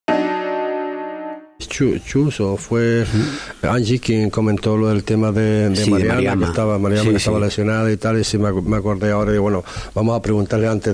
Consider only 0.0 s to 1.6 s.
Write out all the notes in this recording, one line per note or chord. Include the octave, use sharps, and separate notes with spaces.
F#3 D4 D#4